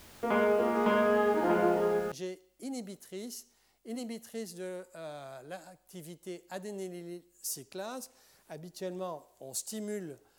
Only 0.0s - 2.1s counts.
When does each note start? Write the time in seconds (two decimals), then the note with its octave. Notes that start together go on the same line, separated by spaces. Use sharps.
0.23 A#3
0.30 G#3 A#4
0.44 G#4
0.58 A#3 F4
0.72 G#4
0.86 G#3
1.35 D#4
1.42 F3 F4
1.50 G#3
1.57 F3 F4
1.75 A#4
1.80 G#4